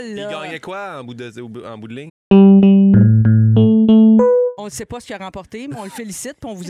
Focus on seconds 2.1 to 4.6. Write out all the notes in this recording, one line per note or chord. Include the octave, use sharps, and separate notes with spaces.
G3
G3
A2
A2
A3
A3
B4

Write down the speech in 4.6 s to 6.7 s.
On ne sait pas ce qu'il a remporté, mais on le félicite puis on vous